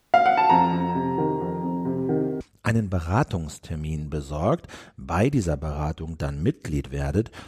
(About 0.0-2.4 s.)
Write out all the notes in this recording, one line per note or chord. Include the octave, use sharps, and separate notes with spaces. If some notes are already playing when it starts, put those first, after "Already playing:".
F5
F#5
A5
F2 A#5
F2
C3
D#3
F2
F2
C3
D#3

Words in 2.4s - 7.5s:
einen Beratungstermin besorgt, bei dieser Beratung dann Mitglied werdet